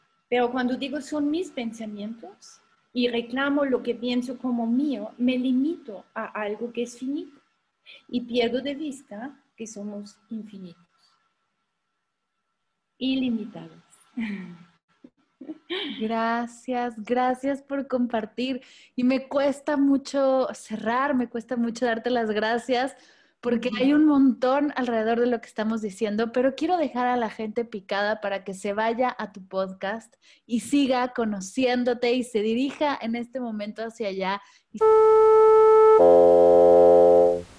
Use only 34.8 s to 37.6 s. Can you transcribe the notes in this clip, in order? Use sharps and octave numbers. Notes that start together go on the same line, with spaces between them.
A4
F2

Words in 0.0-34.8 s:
pero cuando digo son mis pensamientos y reclamo lo que pienso como mío, me limito a algo que es finito y pierdo de vista que somos infinitos, ilimitados. Gracias, gracias por compartir. Y me cuesta mucho cerrar, me cuesta mucho darte las gracias porque hay un montón alrededor de lo que estamos diciendo, pero quiero dejar a la gente picada para que se vaya a tu podcast y siga conociéndote y se dirija en este momento hacia allá y